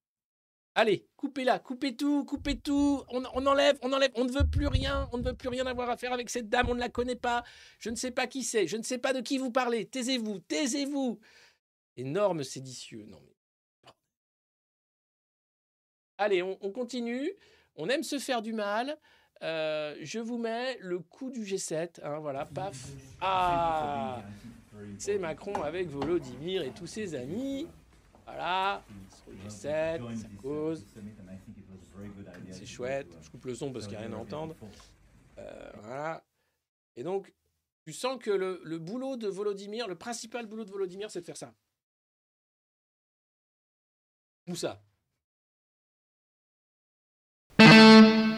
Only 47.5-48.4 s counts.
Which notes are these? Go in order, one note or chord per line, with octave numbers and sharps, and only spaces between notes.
A3
D#3
A3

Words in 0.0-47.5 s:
Allez, coupez-la, coupez tout, coupez tout. On, enlève, on enlève. On ne veut plus rien. On ne veut plus rien avoir à faire avec cette dame. On ne la connaît pas. Je ne sais pas qui c'est. Je ne sais pas de qui vous parlez. Taisez-vous, taisez-vous. Énorme séditieux. Non mais. Allez, on, continue. On aime se faire du mal. Euh, je vous mets le coup du G7. Hein, voilà, paf. Ah C'est Macron avec Volodymyr et tous ses amis. Voilà, sur 7 ça cause. C'est chouette. Je coupe le son parce qu'il n'y a rien à entendre. Euh, voilà. Et donc, tu sens que le, boulot de Volodymyr, le principal boulot de Volodymyr, c'est de faire ça. Ou ça?